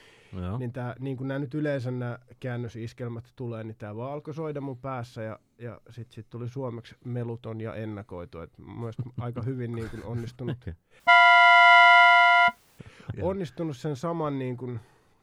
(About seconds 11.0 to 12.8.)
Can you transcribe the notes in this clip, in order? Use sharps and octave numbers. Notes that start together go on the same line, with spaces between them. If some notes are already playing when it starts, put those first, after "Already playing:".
F5 B5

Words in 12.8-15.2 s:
onnistunut sen saman niin kuin,